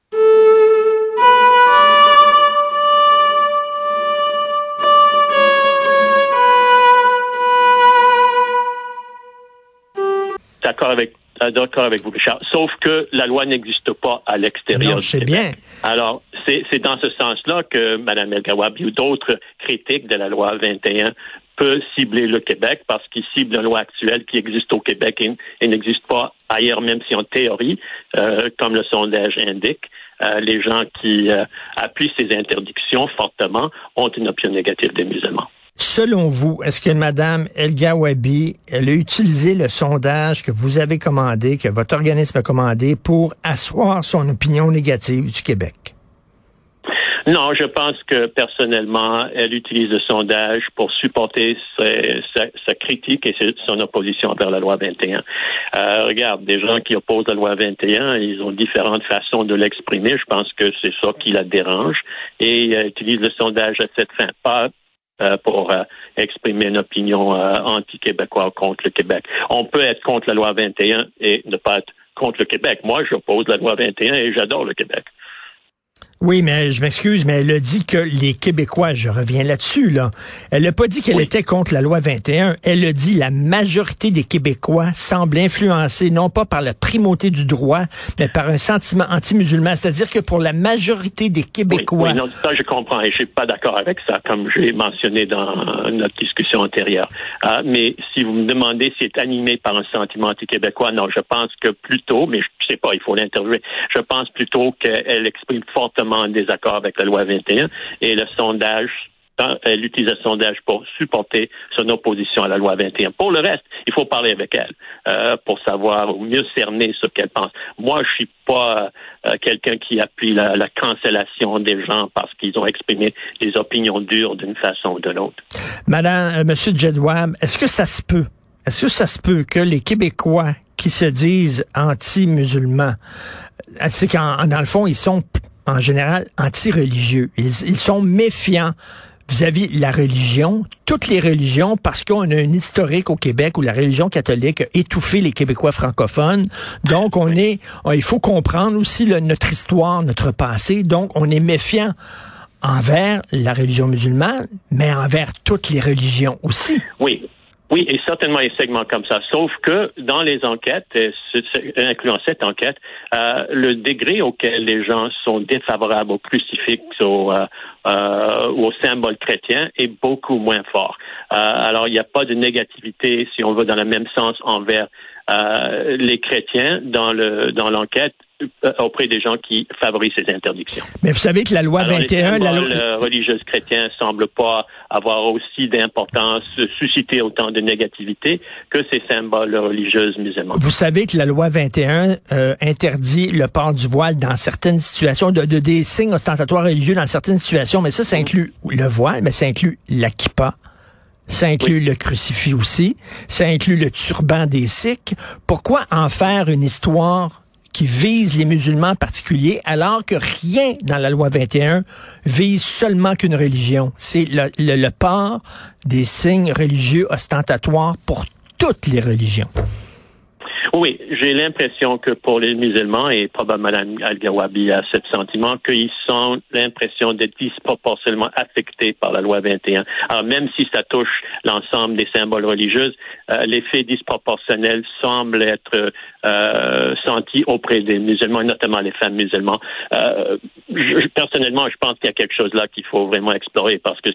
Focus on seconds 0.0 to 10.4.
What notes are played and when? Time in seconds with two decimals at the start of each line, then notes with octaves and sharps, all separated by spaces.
0.16 A4
1.19 B4
1.70 D5
2.73 D5
3.77 D5
4.80 D5
5.32 C#5
5.83 C#5
6.35 B4
7.38 B4
9.97 G4